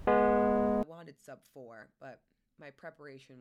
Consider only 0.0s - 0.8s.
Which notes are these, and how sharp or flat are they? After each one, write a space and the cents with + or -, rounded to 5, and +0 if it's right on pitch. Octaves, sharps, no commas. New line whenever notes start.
G#3 +0 B3 -20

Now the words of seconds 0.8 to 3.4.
wanted sub four, but my preparation